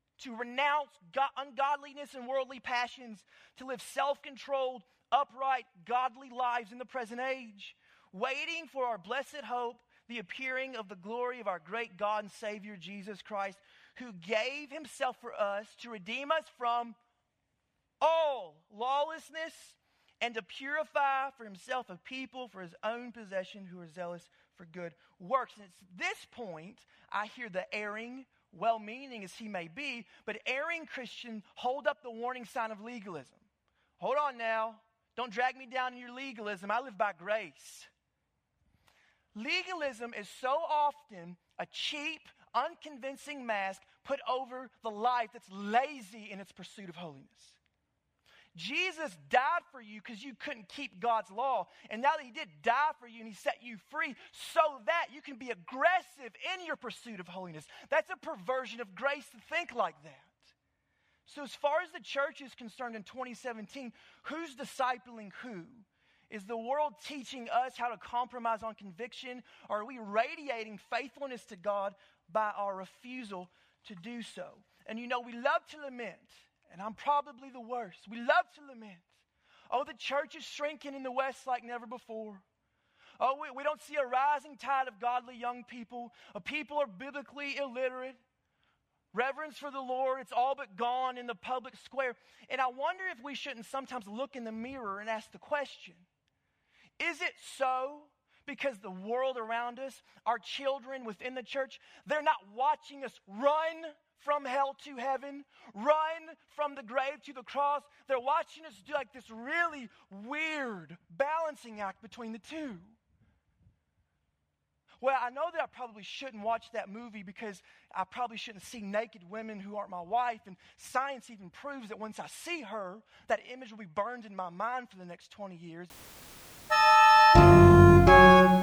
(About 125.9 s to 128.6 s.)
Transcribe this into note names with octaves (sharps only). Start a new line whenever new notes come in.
D#5 A5 E6
G1 F#2 F4
F#3 C#5 G#5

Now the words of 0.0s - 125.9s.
to renounce ungodliness and worldly passions, to live self controlled, upright, godly lives in the present age, waiting for our blessed hope, the appearing of the glory of our great God and Savior Jesus Christ, who gave himself for us to redeem us from all lawlessness and to purify for himself a people for his own possession who are zealous for good works. And it's this point I hear the erring, well meaning as he may be, but erring Christian hold up the warning sign of legalism. Hold on now. Don't drag me down in your legalism. I live by grace. Legalism is so often a cheap, unconvincing mask put over the life that's lazy in its pursuit of holiness. Jesus died for you because you couldn't keep God's law. And now that He did die for you and He set you free so that you can be aggressive in your pursuit of holiness. That's a perversion of grace to think like that. So, as far as the church is concerned in 2017, who's discipling who? Is the world teaching us how to compromise on conviction? Or are we radiating faithfulness to God by our refusal to do so? And you know, we love to lament and I'm probably the worst. We love to lament. Oh, the church is shrinking in the West like never before. Oh, we, we don't see a rising tide of godly young people. Uh, people are biblically illiterate. Reverence for the Lord, it's all but gone in the public square. And I wonder if we shouldn't sometimes look in the mirror and ask the question Is it so? Because the world around us, our children within the church, they're not watching us run from hell to heaven, run from the grave to the cross. They're watching us do like this really weird balancing act between the two. Well, I know that I probably shouldn't watch that movie because I probably shouldn't see naked women who aren't my wife. And science even proves that once I see her, that image will be burned in my mind for the next 20 years.